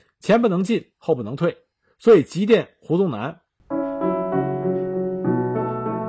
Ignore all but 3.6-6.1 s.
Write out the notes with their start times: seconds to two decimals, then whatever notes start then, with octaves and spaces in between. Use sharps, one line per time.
3.70 C#4 E4
4.01 F#3 E4
4.32 C#3 F#4
4.63 F#3
4.93 F#3
5.24 B2
5.54 A3 A4
5.86 A3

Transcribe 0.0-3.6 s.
前不能进，后不能退，所以急电胡宗南，